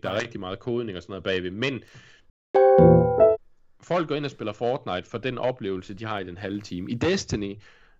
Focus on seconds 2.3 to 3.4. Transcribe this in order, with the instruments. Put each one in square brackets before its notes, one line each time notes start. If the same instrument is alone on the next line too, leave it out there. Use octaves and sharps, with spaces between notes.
[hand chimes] G4 C5 G5
[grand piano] E2 A#2 [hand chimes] B4
[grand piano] G5
A4 E5